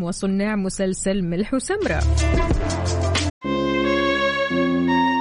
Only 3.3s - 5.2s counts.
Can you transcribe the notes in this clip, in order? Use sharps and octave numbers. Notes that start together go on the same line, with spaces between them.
C#2 C5
C#5
F2
A#5